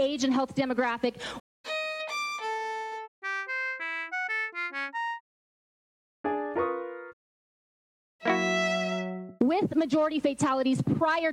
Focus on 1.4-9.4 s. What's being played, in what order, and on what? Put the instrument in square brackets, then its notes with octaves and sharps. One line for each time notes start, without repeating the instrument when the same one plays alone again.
[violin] D#5
D6
A4
[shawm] G4
C5
E4
F#5
A4
F4
C#4
A#5
[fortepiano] D4 G#4 D5 G#5
F4 A#4 B4 C#6 D#6
[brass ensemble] F#3 [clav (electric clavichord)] A#3 E4 F#4 [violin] E5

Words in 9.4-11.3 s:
with majority fatalities prior